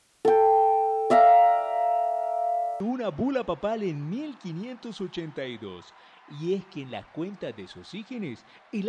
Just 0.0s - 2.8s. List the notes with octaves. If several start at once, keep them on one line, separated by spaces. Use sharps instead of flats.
A4 G5
D5 E5 F5 A#5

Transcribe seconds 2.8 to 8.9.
una bula papal en 1582. Y es que en las cuentas de Sosígenes el